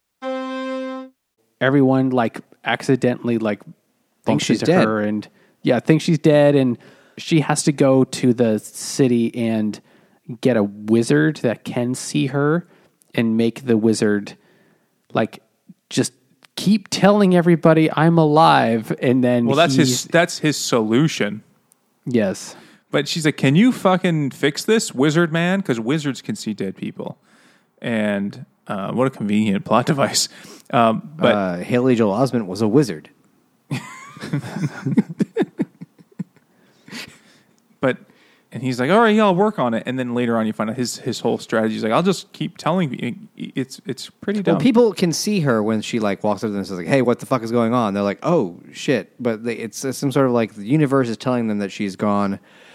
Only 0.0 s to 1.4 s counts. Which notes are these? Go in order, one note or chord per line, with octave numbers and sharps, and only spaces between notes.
C4 C5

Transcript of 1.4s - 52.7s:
everyone like accidentally like thinks she's dead. her and yeah, thinks she's dead, and she has to go to the city and get a wizard that can see her and make the wizard like just keep telling everybody I'm alive, and then Well, that's his that's his solution. yes. But she's like, "Can you fucking fix this, wizard man? Because wizards can see dead people." And uh, what a convenient plot device. Um, but uh, Haley Joel Osment was a wizard. but and he's like, "All right, yeah, I'll work on it." And then later on, you find out his his whole strategy is like, "I'll just keep telling you." It's it's pretty dumb. Well, people can see her when she like walks up to them and says like, "Hey, what the fuck is going on?" They're like, "Oh shit!" But they, it's uh, some sort of like the universe is telling them that she's gone,